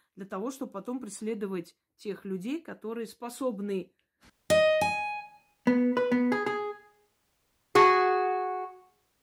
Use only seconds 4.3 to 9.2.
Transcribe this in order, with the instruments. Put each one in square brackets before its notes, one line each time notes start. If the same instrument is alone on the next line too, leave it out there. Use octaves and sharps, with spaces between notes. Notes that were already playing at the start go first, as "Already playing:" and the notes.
[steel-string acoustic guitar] D#5
G#5
[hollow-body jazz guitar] B3
B4
B3
G#4
G#4
[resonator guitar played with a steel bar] F#4 G#4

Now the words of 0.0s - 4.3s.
для того, чтобы потом преследовать тех людей, которые способны